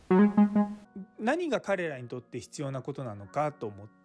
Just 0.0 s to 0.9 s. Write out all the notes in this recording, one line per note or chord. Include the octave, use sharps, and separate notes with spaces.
F#3
G#3
G#3
G#3